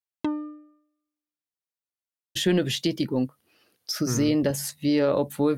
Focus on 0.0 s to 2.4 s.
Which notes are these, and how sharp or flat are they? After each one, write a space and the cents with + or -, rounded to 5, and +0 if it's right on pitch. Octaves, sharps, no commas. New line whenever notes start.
D4 +40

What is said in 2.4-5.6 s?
schöne Bestätigung zu mhm. sehen, dass wir, obwohl,